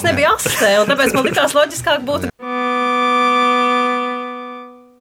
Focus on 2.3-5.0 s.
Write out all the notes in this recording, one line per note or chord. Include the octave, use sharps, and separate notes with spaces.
B3 D6